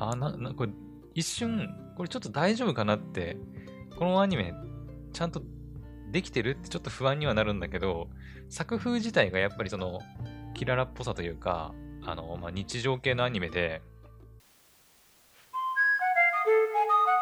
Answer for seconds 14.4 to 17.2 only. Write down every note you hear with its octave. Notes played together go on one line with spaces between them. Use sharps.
C6
G#6
F#5
F5
D#6
A4
G#5
D#6
F#5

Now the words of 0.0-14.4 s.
あ、な、な、これ、一瞬、これちょっと大丈夫かなって、このアニメ、ちゃんとできてるってちょっと不安にはなるんだけど、作風自体がやっぱりその、キララっぽさというか、あの、まあ、日常系のアニメで、